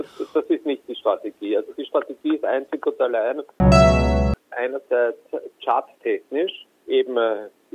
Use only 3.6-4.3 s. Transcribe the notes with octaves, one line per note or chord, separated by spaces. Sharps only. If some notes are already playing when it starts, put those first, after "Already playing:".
Already playing: C#2 B2 F#3
E5